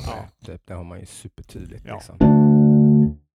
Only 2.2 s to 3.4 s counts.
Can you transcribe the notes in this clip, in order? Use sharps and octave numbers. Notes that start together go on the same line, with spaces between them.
D2 D4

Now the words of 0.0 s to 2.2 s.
Ja. Det, det har man ju supertydligt. Ja, liksom.